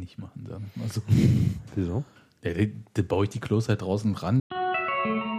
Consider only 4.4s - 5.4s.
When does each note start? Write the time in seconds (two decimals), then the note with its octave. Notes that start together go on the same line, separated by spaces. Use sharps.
4.51 F#4
4.74 E5
4.88 C#5
5.05 A3
5.21 A#5